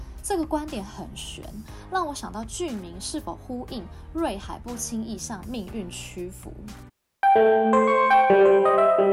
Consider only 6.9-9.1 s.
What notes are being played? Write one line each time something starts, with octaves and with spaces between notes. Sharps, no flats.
G5
A3
C5
C#6
G5
G3
C5
D#5
E5
G3